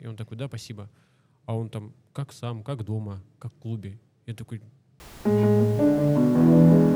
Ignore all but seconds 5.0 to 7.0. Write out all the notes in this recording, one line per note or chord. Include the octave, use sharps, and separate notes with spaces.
A2 G#3
G#3
G#3
D3 D4
D4
B2
E2 E3
D4
G#3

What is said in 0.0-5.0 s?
И он такой, да, спасибо. А он там, как сам, как дома, как в клубе. Я такой,